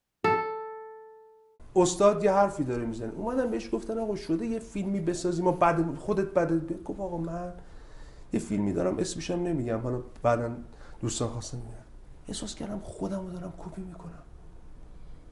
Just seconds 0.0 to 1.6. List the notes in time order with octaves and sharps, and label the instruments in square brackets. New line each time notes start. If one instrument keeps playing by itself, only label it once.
[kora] A4